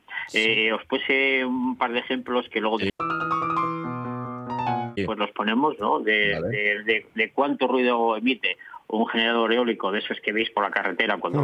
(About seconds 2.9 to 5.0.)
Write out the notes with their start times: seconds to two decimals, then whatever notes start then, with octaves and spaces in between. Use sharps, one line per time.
2.99 E3 D6 E6
3.10 D#6 F6
3.20 E3 D#6 F6
3.31 C#6 D#6
3.41 E3 D6
3.50 D#6
3.56 C6 D6
3.63 E3
3.84 B2
4.05 B2
4.25 B2
4.46 B2 A#5
4.59 A5
4.66 A#2 F#5 G#5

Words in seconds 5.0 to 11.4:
después los ponemos, ¿no? De, Vale. de- de- de cuánto ruido emite un generador eólico de esos que veis por la carretera cuando Mm.